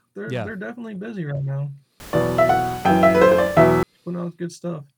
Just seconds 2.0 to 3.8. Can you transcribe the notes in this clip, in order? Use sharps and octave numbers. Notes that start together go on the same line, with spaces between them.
E2 B2 F#3 D5
E5
F#5
F#2 E3 G5
E5
B4
C5
C5
D5
E2 B2 F#3 E5